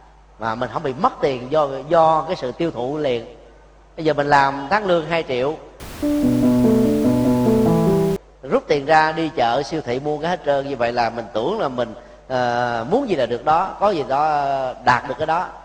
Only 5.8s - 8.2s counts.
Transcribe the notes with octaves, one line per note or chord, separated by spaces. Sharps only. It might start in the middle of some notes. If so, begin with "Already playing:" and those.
D4
B2
B2
A3
D4
B2
B2
A3
E3
G3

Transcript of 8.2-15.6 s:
rút tiền ra đi chợ siêu thị mua cái hết trơn. Như vậy là mình tưởng là mình uh, muốn gì là được đó có gì đó ờ, đạt được cái đó.